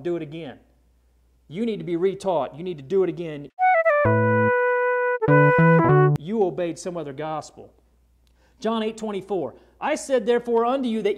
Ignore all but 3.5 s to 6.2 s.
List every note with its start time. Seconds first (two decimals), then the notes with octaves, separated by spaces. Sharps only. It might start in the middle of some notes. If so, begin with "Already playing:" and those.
3.59 F#5
3.74 E5
3.84 E5
3.90 D5
4.05 A2 B4
5.21 A4
5.28 D3 B4
5.58 E3
5.79 E4
5.84 B2
5.89 D3 F#4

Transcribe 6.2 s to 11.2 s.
You obeyed some other gospel. John 8, 24. I said therefore unto you that